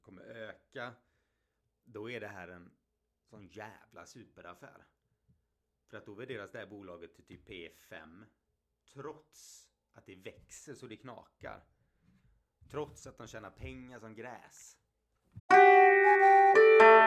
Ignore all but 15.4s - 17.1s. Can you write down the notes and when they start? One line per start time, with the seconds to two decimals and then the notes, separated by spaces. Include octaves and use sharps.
15.51 F#4 G4 F#5
16.04 G#5
16.20 G5
16.55 A4 D5
16.80 A3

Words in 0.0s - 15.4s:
kommer öka. Då är det här en sån jävla superaffär. För att då värderas det här bolaget till typ P5 Trots att det växer så det knakar. Trots att de tjänar pengar som gräs.